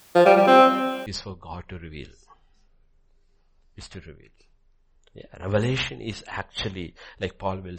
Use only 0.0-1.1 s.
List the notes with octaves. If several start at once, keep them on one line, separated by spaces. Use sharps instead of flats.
F3
G3
G3
C4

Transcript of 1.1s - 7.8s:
is for God to reveal. Is to reveal. Yeah, revelation is actually, like Paul will